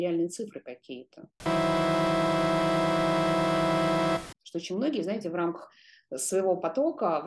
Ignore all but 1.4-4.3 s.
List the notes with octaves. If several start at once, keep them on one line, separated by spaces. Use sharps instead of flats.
D#3 E3 F#3 E4 B4 C5